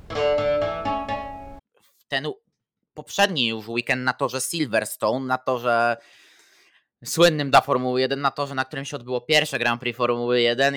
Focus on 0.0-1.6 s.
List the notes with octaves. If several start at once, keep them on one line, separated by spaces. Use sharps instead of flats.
E3
D3
D3
E3
C#4
C#4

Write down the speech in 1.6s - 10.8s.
w ten poprzedni już weekend na torze Silverstone, na torze słynnym dla Formuły 1, na torze, na którym się odbyło pierwsze Grand Prix Formuły 1